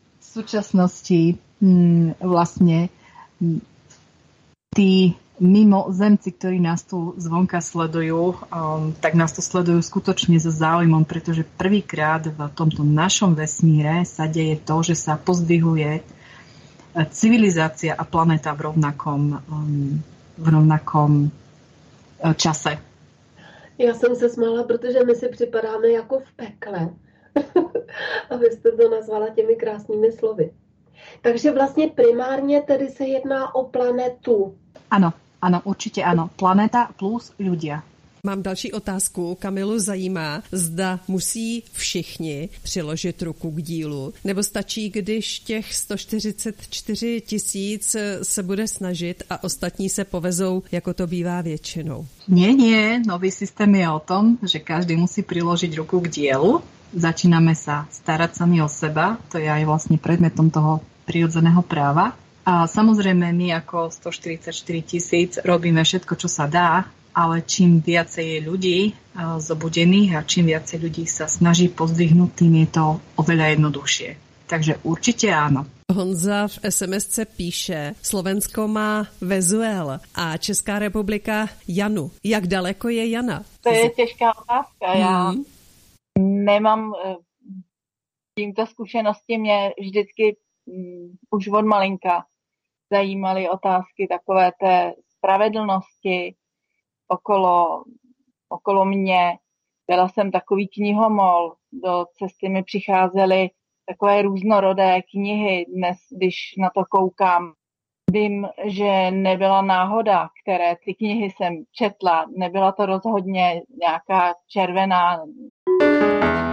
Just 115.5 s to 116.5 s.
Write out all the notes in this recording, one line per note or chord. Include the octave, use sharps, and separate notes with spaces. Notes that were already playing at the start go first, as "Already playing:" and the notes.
F#4
D4 G#4
G#3
E2 G#4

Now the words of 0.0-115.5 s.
v súčasnosti m, mm, vlastne mm, tí mimo zemci, ktorí nás tu zvonka sledujú, um, tak nás tu sledujú skutočne so záujmom, pretože prvýkrát v tomto našom vesmíre sa deje to, že sa pozdvihuje e, civilizácia a planéta v rovnakom, um, v rovnakom uh, čase. Já jsem se smála, protože my si připadáme jako v pekle. a vy jste to nazvala těmi krásnými slovy. Takže vlastně primárně tedy se jedná o planetu. Ano, ano, určitě ano. Planeta plus ľudia. Mám další otázku. Kamilu zajímá, zda musí všichni přiložit ruku k dílu, nebo stačí, když těch 144 tisíc se bude snažit a ostatní se povezou, jako to bývá většinou. Nie, nie. Nový systém je o tom, že každý musí priložiť ruku k dielu. Začíname sa starať sami o seba. To je aj vlastne predmetom toho prirodzeného práva. A samozrejme my ako 144 tisíc robíme všetko, čo sa dá, ale čím viacej je ľudí zobudených a čím viacej ľudí sa snaží pozdvihnúť, tým je to oveľa jednoduchšie. Takže určite áno. Honza v SMS píše, Slovensko má Vezuel a Česká republika Janu. Jak daleko je Jana? To je těžká otázka. Já hmm. nemám eh, tímto zkušenosti, mě vždycky um, už od malinka zajímaly otázky takové té spravedlnosti okolo, okolo mě. Byla jsem takový knihomol, do cesty mi přicházely takové různorodé knihy. Dnes, když na to koukám, vím, že nebyla náhoda, které ty knihy jsem četla. Nebyla to rozhodně nějaká červená